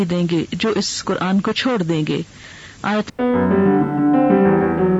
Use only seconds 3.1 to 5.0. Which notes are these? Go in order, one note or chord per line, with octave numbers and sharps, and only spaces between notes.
B3
F#2
G3
D3
D3
D3
C4
G3
E2
E2
F#3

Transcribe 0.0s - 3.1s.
دیں گے جو اس قرآن کو چھوڑ دیں گے۔ آیت